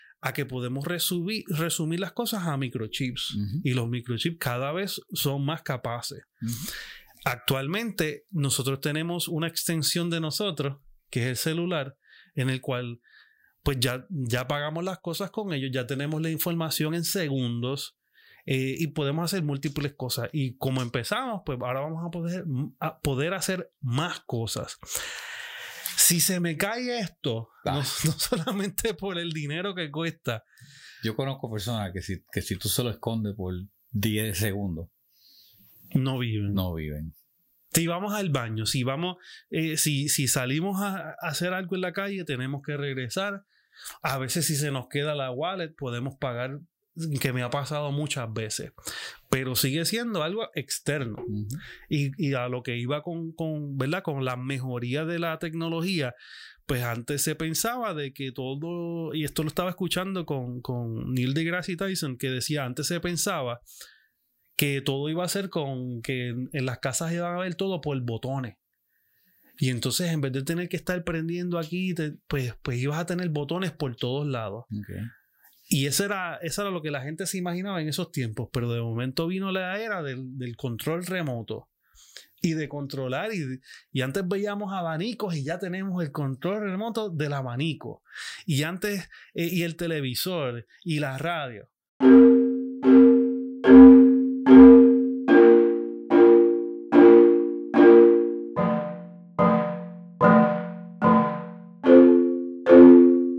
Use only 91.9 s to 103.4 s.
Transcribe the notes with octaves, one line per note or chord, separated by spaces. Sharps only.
C4 G4 A#4
C4 G4 A#4
C4 G4 A#4
C4 G4 A#4
A#3 D4 F4 A#4
A#3 D4 F4 A#4
A#3 D4 F4 A#4
A#3 D4 F4 A#4
D3 F3 A3
D3 F3 A3
D3 F3 A3
D3 F3 A3
C4 F4 A4 C5
C4 F4 A4 C5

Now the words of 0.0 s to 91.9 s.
a que podemos resumir, resumir las cosas a microchips. Y los microchips cada vez son más capaces. Actualmente nosotros tenemos una extensión de nosotros, que es el celular, en el cual pues ya, ya pagamos las cosas con ellos, ya tenemos la información en segundos eh, y podemos hacer múltiples cosas. Y como empezamos, pues ahora vamos a poder, a poder hacer más cosas. Si se me cae esto, no, Ah. solamente por el dinero que cuesta, Yo conozco personas que si, que si tú se lo escondes por 10 segundos, no viven. no viven. Si vamos al baño, si vamos, eh, si, si salimos a, a hacer algo en la calle, tenemos que regresar. A veces si se nos queda la wallet, podemos pagar, que me ha pasado muchas veces. Pero sigue siendo algo externo. Y, y a lo que iba con, con, ¿verdad? con la mejoría de la tecnología, pues antes se pensaba de que todo, y esto lo estaba escuchando con, con Neil deGrasse Tyson, que decía, antes se pensaba que todo iba a ser con que en, en las casas iban a ver todo por botones. Y entonces en vez de tener que estar prendiendo aquí, te- pues, pues ibas a tener botones por todos lados. Y eso era, eso era lo que la gente se imaginaba en esos tiempos, pero de momento vino la era del, del control remoto y de controlar. Y, y antes veíamos abanicos y ya tenemos el control remoto del abanico. Y antes, eh, y el televisor y la radio.